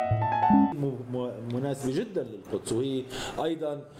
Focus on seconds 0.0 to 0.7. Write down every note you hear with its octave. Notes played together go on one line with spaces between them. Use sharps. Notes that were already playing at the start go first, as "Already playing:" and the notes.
Already playing: D#5 E5 F#5
A2
A5
G#5
F#5 A5
G#3 C#4